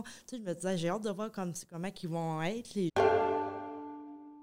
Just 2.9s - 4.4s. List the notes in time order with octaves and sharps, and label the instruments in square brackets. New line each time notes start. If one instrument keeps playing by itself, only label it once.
[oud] D4 [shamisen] G4 A4 F5